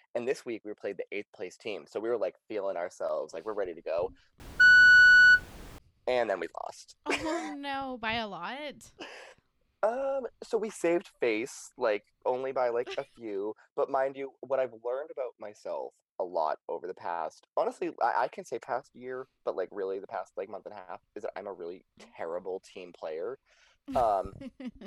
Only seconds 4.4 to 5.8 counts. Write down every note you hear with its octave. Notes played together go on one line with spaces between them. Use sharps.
F#6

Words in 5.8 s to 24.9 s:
and then we lost. Oh no, by a lot. Um, so we saved face like only by like a few, but mind you, what I've learned about myself a lot over the past, honestly, I, I can say past year, but like really the past like month and a half is that I'm a really terrible team player. Um,